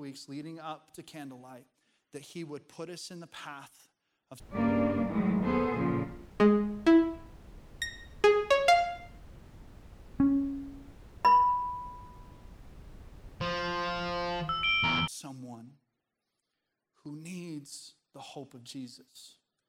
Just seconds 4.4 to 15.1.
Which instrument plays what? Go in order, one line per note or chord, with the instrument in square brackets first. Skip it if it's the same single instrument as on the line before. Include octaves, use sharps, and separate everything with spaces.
[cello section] G2 C#3 G3 A#3 D4 D5
A2 D#3 E3 F#3 G#3
D#2 B3 G#4 A4 C5
A#2 C#3 F3
[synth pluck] G#3
E4
A#6
G#4
C#5
F5
[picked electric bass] C#4
[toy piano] B5
[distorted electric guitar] F3
[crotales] E6
D7 G7
[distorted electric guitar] E2 A#4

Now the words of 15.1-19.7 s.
someone who needs the hope of Jesus,